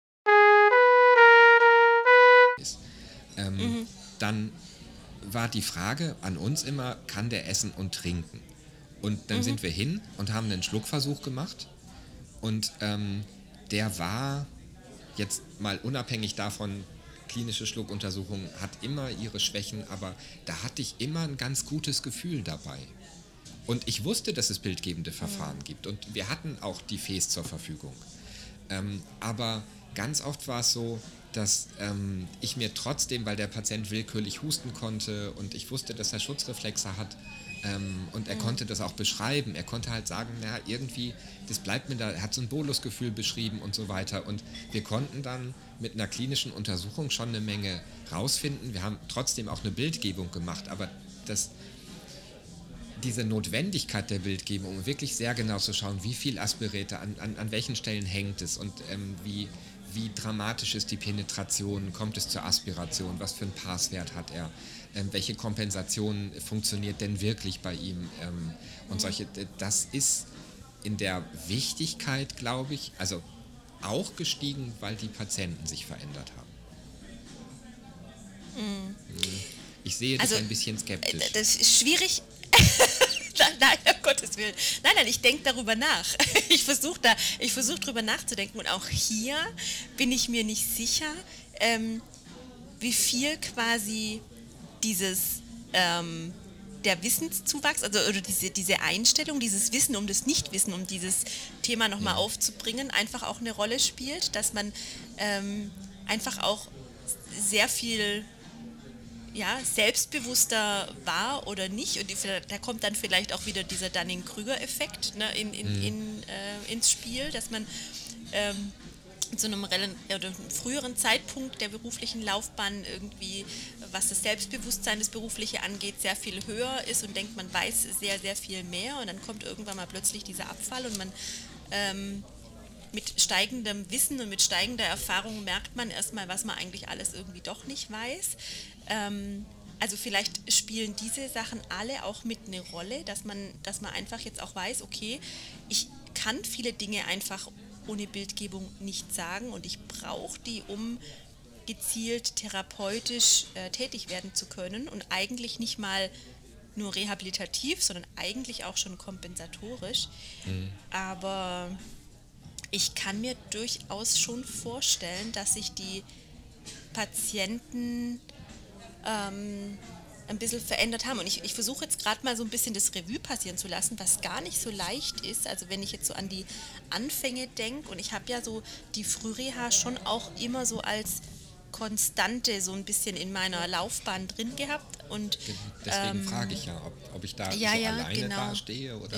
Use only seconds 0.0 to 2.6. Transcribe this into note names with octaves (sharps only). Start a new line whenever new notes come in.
G#4
B4
A#4
A#4
B4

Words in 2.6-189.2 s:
ist, ähm, mhm. dann war die Frage an uns immer, kann der essen und trinken? Und dann mhm. sind wir hin und haben einen Schluckversuch gemacht. Und ähm, der war jetzt mal unabhängig davon, klinische Schluckuntersuchung hat immer ihre Schwächen, aber da hatte ich immer ein ganz gutes Gefühl dabei. Und ich wusste, dass es bildgebende Verfahren mhm. gibt und wir hatten auch die Fes zur Verfügung. Ähm, aber ganz oft war es so, dass ähm, ich mir trotzdem, weil der Patient willkürlich husten konnte und ich wusste, dass er Schutzreflexe hat, ähm, und er mhm. konnte das auch beschreiben. Er konnte halt sagen, naja, irgendwie, das bleibt mir da, er hat so ein Bolusgefühl beschrieben und so weiter. Und wir konnten dann mit einer klinischen Untersuchung schon eine Menge rausfinden. Wir haben trotzdem auch eine Bildgebung gemacht, aber das, diese Notwendigkeit der Bildgebung, um wirklich sehr genau zu schauen, wie viel aspirierte, an, an, an welchen Stellen hängt es und ähm, wie, wie dramatisch ist die Penetration, kommt es zur Aspiration, was für einen Passwert hat er, ähm, welche Kompensation funktioniert denn wirklich bei ihm ähm, und solche, das ist in der Wichtigkeit, glaube ich, also auch gestiegen, weil die Patienten sich verändert haben. Mhm. Ich sehe das also, ein bisschen skeptisch. Das ist schwierig. nein, um Gottes Willen. Nein, nein, ich denke darüber nach. Ich versuche da, ich versuche darüber nachzudenken. Und auch hier bin ich mir nicht sicher, ähm, wie viel quasi dieses ähm, der Wissenszuwachs, also oder diese, diese Einstellung, dieses Wissen um das Nichtwissen, um dieses Thema nochmal ja. aufzubringen, einfach auch eine Rolle spielt, dass man ähm, einfach auch sehr viel ja, selbstbewusster war oder nicht. Und da kommt dann vielleicht auch wieder dieser Dunning-Krüger-Effekt ne, in, in, mhm. in, äh, ins Spiel, dass man ähm, zu einem oder früheren Zeitpunkt der beruflichen Laufbahn irgendwie, was das Selbstbewusstsein, das Berufliche angeht, sehr viel höher ist und denkt, man weiß sehr, sehr viel mehr und dann kommt irgendwann mal plötzlich dieser Abfall und man ähm, mit steigendem Wissen und mit steigender Erfahrung merkt man erstmal, was man eigentlich alles irgendwie doch nicht weiß. Ähm, also vielleicht spielen diese Sachen alle auch mit eine Rolle, dass man, dass man einfach jetzt auch weiß, okay, ich kann viele Dinge einfach ohne Bildgebung nicht sagen und ich brauche die, um gezielt therapeutisch äh, tätig werden zu können und eigentlich nicht mal nur rehabilitativ, sondern eigentlich auch schon kompensatorisch. Mhm. Aber ich kann mir durchaus schon vorstellen, dass sich die Patienten ähm, ein bisschen verändert haben. Und ich, ich versuche jetzt gerade mal so ein bisschen das Revue passieren zu lassen, was gar nicht so leicht ist. Also wenn ich jetzt so an die Anfänge denke und ich habe ja so die Frühreha schon auch immer so als Konstante so ein bisschen in meiner Laufbahn drin gehabt. Und, Deswegen ähm, frage ich ja, ob, ob ich da ja, so ja, alleine genau. dastehe oder